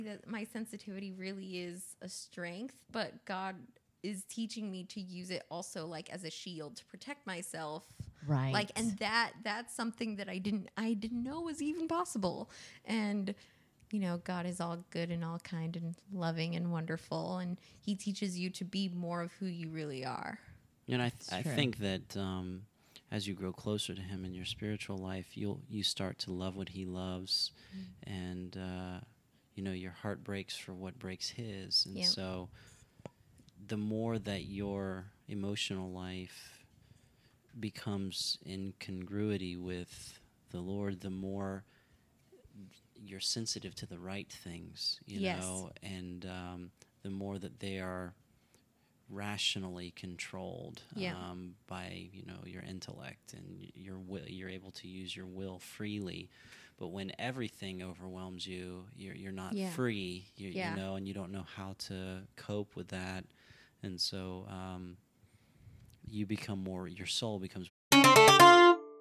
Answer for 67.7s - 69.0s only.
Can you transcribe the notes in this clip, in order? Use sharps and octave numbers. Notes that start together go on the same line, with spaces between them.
C#4
C4
A3
G4
F4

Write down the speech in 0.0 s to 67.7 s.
that my sensitivity really is a strength, but God is teaching me to use it also like as a shield to protect myself. Right. Like and that that's something that I didn't I didn't know was even possible. And you know, God is all good and all kind and loving and wonderful, and He teaches you to be more of who you really are. And I, th- I think that um, as you grow closer to Him in your spiritual life, you'll you start to love what He loves, and uh, you know your heart breaks for what breaks His, and Yeah. so the more that your emotional life becomes in congruity with the Lord, the more you're sensitive to the right things, you Yes. know, and um, the more that they are rationally controlled Yeah. um, by you know your intellect and your will. You're able to use your will freely, but when everything overwhelms you, you're you're not Yeah. free. You, Yeah. you know, and you don't know how to cope with that, and so. Um, you become more your soul becomes